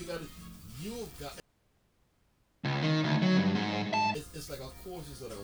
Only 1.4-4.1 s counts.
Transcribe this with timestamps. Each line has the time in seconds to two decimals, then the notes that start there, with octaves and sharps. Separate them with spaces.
2.65 C#2
2.83 D#3
3.04 D2
3.22 F#3
3.37 G2
3.55 G#2
3.94 A5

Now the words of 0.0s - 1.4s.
You got to. You got.